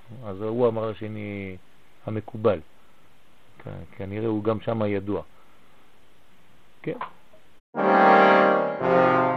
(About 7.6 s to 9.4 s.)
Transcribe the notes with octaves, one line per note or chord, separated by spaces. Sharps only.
D#3 G3 A3 A#3 C4 C#4
G#1 C3 F3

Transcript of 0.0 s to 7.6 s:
אז הוא אמר לשני, המקובל. כנראה הוא גם שם ידוע. כן.